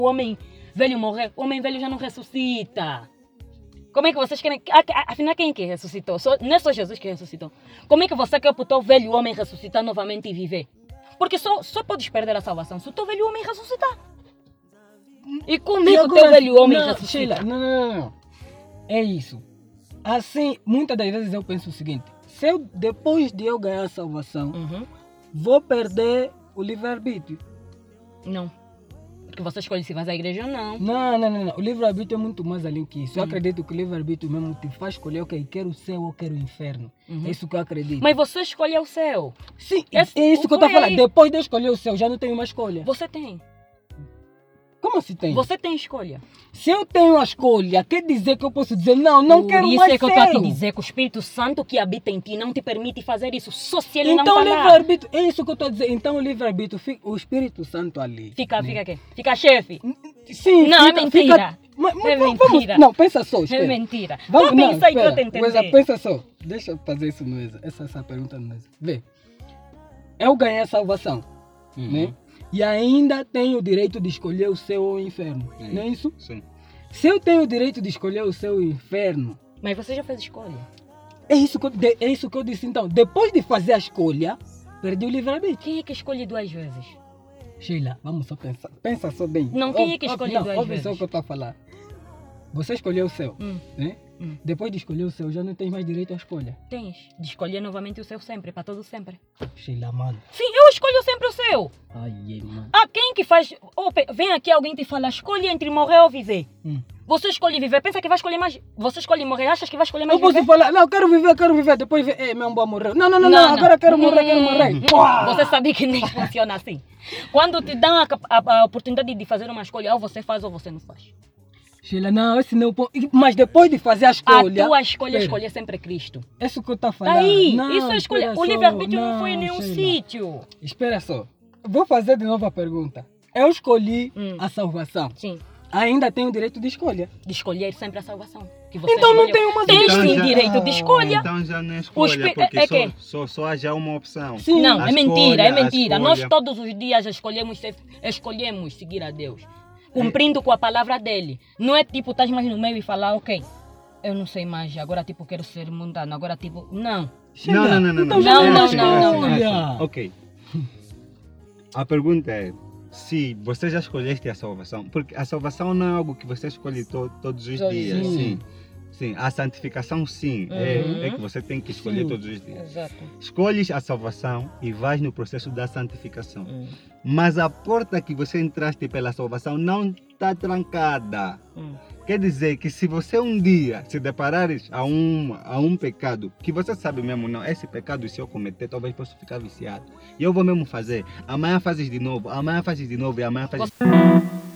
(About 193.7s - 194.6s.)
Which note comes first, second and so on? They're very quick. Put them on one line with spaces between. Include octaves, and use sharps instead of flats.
B3 F#3 F3 E4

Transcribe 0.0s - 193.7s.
homem velho morrer, o homem velho já não ressuscita. Como é que vocês querem. Afinal, quem que ressuscitou? Só, não é só Jesus que ressuscitou. Como é que você quer botar o velho homem ressuscitar novamente e viver? Porque só, só podes perder a salvação se o teu velho homem ressuscitar. E como é que o teu velho homem não, ressuscita? Sheila, não, não, não, não. É isso. Assim, muitas das vezes eu penso o seguinte: se eu, depois de eu ganhar a salvação, Uhum. Vou perder o livre-arbítrio. Não. Porque você escolhe se vai à igreja ou não. Não, não, não, não. O livre-arbítrio é muito mais além que isso. Hum. Eu acredito que o livre-arbítrio mesmo te faz escolher, ok, quero o céu ou quero o inferno. Uhum. É isso que eu acredito. Mas você escolheu o céu. Sim, esse- é isso que eu estou falando. Depois de eu escolher o céu, já não tenho mais escolha. Você tem. Como assim tem? Você tem escolha. Se eu tenho a escolha, quer dizer que eu posso dizer, não, não Por quero isso mais é que eu estou a te dizer que o Espírito Santo que habita em ti não te permite fazer isso. Só se ele Então não o falar. livre-arbítrio, é isso que eu estou a dizer. Então o livre-arbítrio, fica- o Espírito Santo ali. Fica, né? fica aqui. Fica chefe. Sim, Não, é fica- mentira. fica- Mas- mas É vamos- mentira. Não, pensa só, É espera. mentira. Vamos, Vou não, pensar e estou a te espera. Weza, entender. pensa só. Deixa eu fazer isso mesmo. Essa, essa pergunta mesmo. Vê. Eu ganhei a salvação, Uhum. né? E ainda tenho o direito de escolher o céu ou o inferno. Sim. Não é isso? Sim. Se eu tenho o direito de escolher o céu ou o inferno, Mas você já fez escolha. é isso que eu, é isso que eu disse então. Depois de fazer a escolha, perdi o livre-arbítrio. Quem é que escolhe duas vezes? Sheila, vamos só pensar. Pensa só bem. Não, quem é que Ouve- escolhe duas ouve só vezes? o que eu estou a falar. Você escolheu o céu, Hum, né? Hum. Depois de escolher o céu, já não tens mais direito à escolha. tens de escolher novamente o seu sempre, para todo sempre. Sheila, mano. Sim, eu escolho sempre o seu. Ai, ei, mano. Ah, quem que faz. Oh, vem aqui alguém te fala, escolhe entre morrer ou viver. Hum. Você escolhe viver, pensa que vai escolher mais. Você escolhe morrer, achas que vai escolher mais Eu posso viver? falar, não, quero viver, quero viver. Depois, ver, ei, meu avô morreu. Não, não, não, não, Não, agora quero morrer, quero morrer. Hum! Você sabe que nem funciona assim. Quando te dão a, a- a oportunidade de fazer uma escolha, ou você faz ou você não faz. Sheila, não, esse não pode. Mas depois de fazer a A escolha. tua escolha Pera, escolher sempre é Cristo. Isso que eu estou falando. Tá aí, Não, isso é escolha. O livre-arbítrio não, foi em nenhum Sheila. sítio. Espera só. Vou fazer de novo a pergunta. Eu escolhi Hum. a salvação. Sim, Ainda tenho o direito de escolha. de escolher sempre a salvação. Que você Então não escolheu. tem uma Tens Então sim já- direito de escolha. Então já não é escolha, espi- porque é- é só, só, só há já uma opção. Sim. Não, A é mentira, escolha, é a mentira. Nós todos os dias escolhemos, escolhemos seguir a Deus, cumprindo com a palavra dele. Não é tipo, estás mais no meio e falar, ok, eu não sei mais, agora tipo, quero ser mundano, agora tipo, não. Não, não, não, não. Então não, não, é não, assim, é não. assim. Ok. A pergunta é se você já escolheste a salvação, porque a salvação não é algo que você escolhe to- todos os Todos os dias, dias. sim. Sim, a santificação sim, Uhum. é, é que você tem que escolher Sim. todos os dias. Exato. Escolhes a salvação e vais no processo da santificação. Mas a porta que você entraste pela salvação não está trancada. Hum. Quer dizer que se você um dia se deparares a um, a um pecado, que você sabe mesmo, não, esse pecado se eu cometer, talvez possa ficar viciado. E eu vou mesmo fazer. Amanhã fazes de novo, amanhã fazes de novo e amanhã fazes